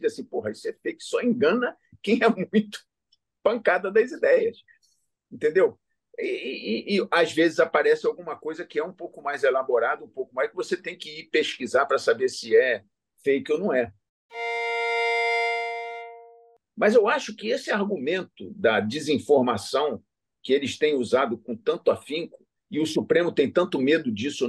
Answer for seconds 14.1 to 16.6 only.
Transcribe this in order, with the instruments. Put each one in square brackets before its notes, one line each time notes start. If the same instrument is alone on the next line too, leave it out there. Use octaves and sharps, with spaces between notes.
[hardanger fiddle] A#4 F5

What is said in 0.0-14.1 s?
diz assim, porra, isso é fake, só engana quem é muito pancada das ideias. Entendeu? E, e, e, às vezes aparece alguma coisa que é um pouco mais elaborada, um pouco mais, que você tem que ir pesquisar para saber se é fake ou não é.